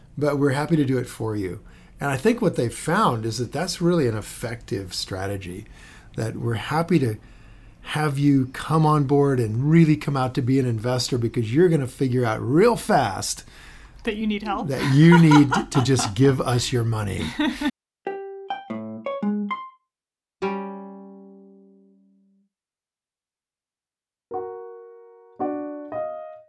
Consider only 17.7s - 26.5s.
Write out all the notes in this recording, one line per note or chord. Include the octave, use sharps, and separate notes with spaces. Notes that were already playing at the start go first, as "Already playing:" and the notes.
G4
G5
A2
C#5
G#3
C6
G3 C#4 G4
F#4 A#4
D4 F#4 D5
D#5 F5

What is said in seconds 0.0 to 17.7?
but we're happy to do it for you. And I think what they've found is that that's really an effective strategy, that we're happy to have you come on board and really come out to be an investor because you're going to figure out real fast that you need help. that you need to just give us your money.